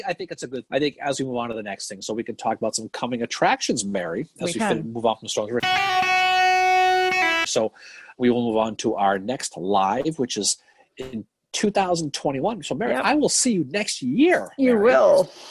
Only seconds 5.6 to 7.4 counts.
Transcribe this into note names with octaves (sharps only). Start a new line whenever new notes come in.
F#4
G4
F#4
F#4
F#4
E4